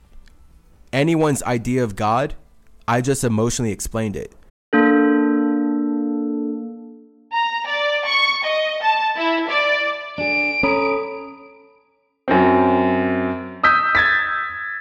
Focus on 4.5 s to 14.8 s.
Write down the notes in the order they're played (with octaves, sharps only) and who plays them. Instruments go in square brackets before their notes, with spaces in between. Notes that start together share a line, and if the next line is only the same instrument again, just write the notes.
[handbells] A#3 D4 A4
[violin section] A#5
D5
C#6
D#5
A5
E4
D5
[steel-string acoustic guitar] D4 G#4 [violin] D7
[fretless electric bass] C#4 [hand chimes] A4 B5 D#6 [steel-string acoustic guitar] A#5
[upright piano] F#2 F#3 C4
D#6 E6 G6 B6
G#6 A6 B6